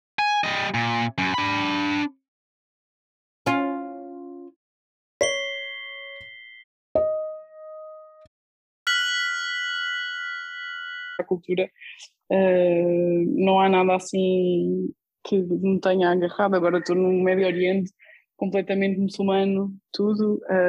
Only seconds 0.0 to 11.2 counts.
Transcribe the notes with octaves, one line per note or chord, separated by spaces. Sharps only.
G#5
G3 D#5
A#2
F#2
D4 B5
C#4 F4
C#5 B6 C7 G7
D#5
F6 F#6 B6 F#7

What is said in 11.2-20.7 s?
a cultura, eh, não há nada assim que me tenha agarrado. Agora estou no Médio Oriente, completamente muçulmano, tudo,